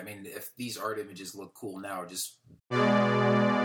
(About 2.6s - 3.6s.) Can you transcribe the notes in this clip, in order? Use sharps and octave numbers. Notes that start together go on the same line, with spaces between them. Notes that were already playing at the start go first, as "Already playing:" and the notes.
B2 G#3 D5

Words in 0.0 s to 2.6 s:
I mean, if these art images look cool now, just